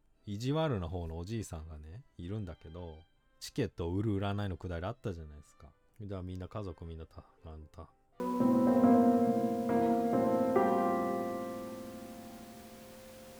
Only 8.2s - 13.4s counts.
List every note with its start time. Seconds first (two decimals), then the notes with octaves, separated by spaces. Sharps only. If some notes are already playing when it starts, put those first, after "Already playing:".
Already playing: F#3 B3
8.40 A2 C4
8.53 B3
8.66 A#3 C4
8.84 A2 A#3 C4
9.27 A2
9.69 E3 A#3 C4
10.13 A2 C4 D4
10.56 G3 F4 G4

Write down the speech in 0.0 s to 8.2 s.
意地悪な方のおじいさんがねいるんだけどチケットを売る売らないのくだりあったじゃないですか。だからみんな家族みんなたあのた